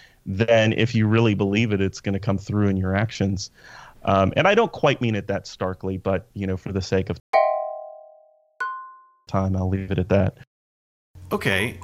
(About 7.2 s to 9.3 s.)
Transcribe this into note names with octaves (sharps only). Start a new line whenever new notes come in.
D#5 E5 F#5 G5 C6
C6 F#6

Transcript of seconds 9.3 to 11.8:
time, I'll leave it at that. Okay,